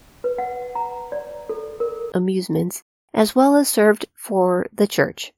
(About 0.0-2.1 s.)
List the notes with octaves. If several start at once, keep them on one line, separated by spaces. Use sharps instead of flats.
B4
F#5
A#5
D5
A4
A#4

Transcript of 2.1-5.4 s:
amusements, as well as served for the church.